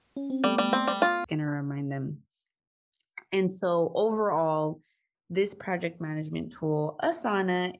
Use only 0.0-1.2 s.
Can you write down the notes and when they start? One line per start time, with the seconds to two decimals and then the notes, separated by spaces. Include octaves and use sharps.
0.17 C#4
0.30 C4
0.44 G3 A3 B3
0.58 G3
0.73 C4
0.88 G3
1.02 F4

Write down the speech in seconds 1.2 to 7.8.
going to remind them. And so overall this project management tool asana